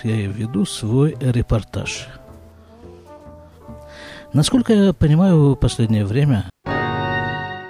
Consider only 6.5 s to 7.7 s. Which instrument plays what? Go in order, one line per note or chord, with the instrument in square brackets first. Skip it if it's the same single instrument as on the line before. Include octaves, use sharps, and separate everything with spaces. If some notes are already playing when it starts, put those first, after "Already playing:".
[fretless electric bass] G1 A#2 [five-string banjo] C#4 D#4 G#4 [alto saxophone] F#4 [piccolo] A#5